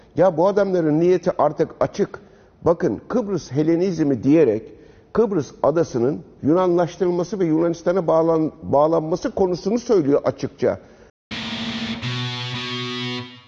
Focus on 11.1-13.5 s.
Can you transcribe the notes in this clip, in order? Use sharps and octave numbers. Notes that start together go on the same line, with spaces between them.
D#2 A2
B2
B2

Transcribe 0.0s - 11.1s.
Ya bu adamların niyeti artık açık. Bakın Kıbrıs Helenizmi diyerek Kıbrıs adasının Yunanlaştırılması ve Yunanistan'a bağlan, bağlanması konusunu söylüyor açıkça.